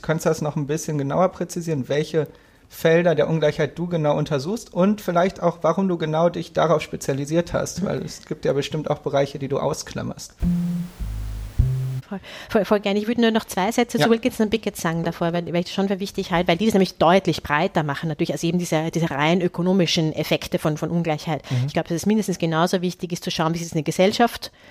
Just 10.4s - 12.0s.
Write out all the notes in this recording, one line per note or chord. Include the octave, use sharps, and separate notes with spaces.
D#3 F3
G#1
C3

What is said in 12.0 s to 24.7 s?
Voll, voll, voll gerne. Ich würde nur noch zwei Sätze ja. zu Wilkinson und Bickett sagen davor, weil, weil ich das schon für wichtig halte, weil die das nämlich deutlich breiter machen, natürlich als eben diese, diese rein ökonomischen Effekte von, von Ungleichheit. Mhm. Ich glaube, dass es mindestens genauso wichtig ist zu schauen, wie sich eine Gesellschaft